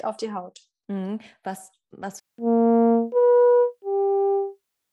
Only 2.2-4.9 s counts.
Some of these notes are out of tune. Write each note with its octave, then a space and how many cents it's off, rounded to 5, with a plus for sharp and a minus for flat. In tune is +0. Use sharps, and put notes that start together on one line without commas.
A#3 -15
B4 -25
G4 +15